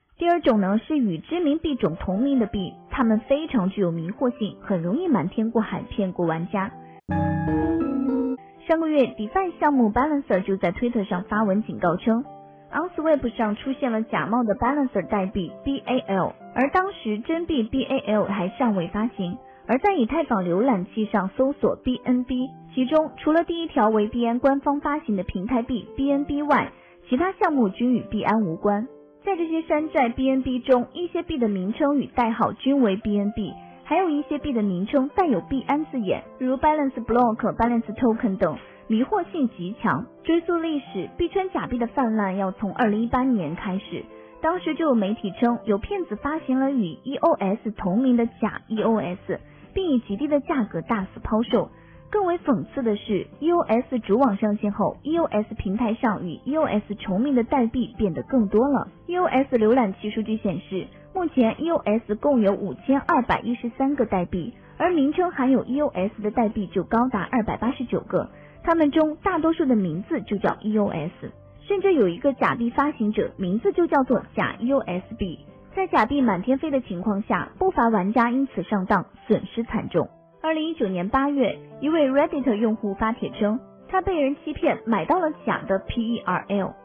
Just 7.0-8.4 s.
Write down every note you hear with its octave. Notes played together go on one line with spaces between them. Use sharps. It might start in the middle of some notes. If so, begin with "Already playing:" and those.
F#2 D#3 D5 G#5 A6
C#2 D#4 A#4 G#5
E4
B3 C#4 E6
C4 A#4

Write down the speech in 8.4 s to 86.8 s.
上个月，DeFi 项目 Balancer 就在 Twitter 上发文警告称。OnSwap 上出现了假冒的 Balancer 代币 BAL，而当时真币 BAL 还尚未发行。而在以太坊浏览器上搜索 BNB，其中除了第一条为币安官方发行的平台币 BNB 外，其他项目均与币安无关。在这些山寨 BNB 中，一些币的名称与代号均为 BNB，还有一些币的名称带有币安字眼，如 Balance Block、Balance Token 等。迷惑性极强。追溯历史，币圈假币的泛滥要从二零一八年开始，当时就有媒体称有骗子发行了与 EOS 同名的假 EOS，并以极低的价格大肆抛售。更为讽刺的是，EOS 主网上线后，EOS 平台上与 EOS 重名的代币变得更多了。EOS 浏览器数据显示，目前 EOS 共有五千二百一十三个代币，而名称含有 EOS 的代币就高达二百八十九个。他们中大多数的名字就叫 EOS，甚至有一个假币发行者名字就叫做假 EOS 币。在假币满天飞的情况下，不乏玩家因此上当，损失惨重。二零一九年八月，一位 Reddit 用户发帖称，他被人欺骗买到了假的 PERL。